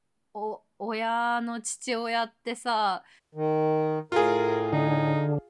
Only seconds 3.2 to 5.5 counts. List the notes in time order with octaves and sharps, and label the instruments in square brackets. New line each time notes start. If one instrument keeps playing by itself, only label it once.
[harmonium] D#3
[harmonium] A2 [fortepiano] F4 G#4 [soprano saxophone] A#4
[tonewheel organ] D3 [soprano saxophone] D#4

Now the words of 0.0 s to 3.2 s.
お親の父親ってさ